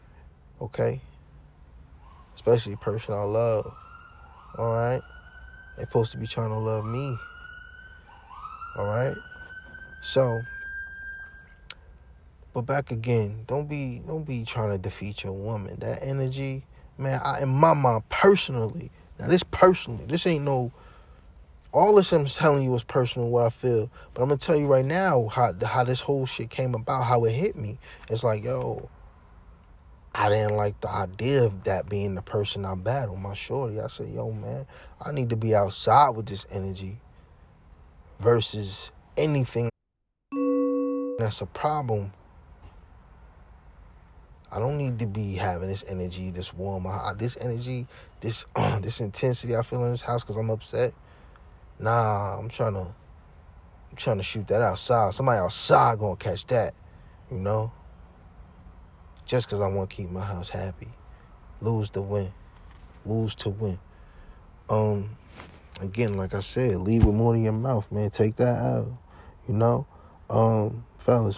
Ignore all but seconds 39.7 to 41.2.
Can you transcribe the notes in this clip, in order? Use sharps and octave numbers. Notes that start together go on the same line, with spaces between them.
C#4 B4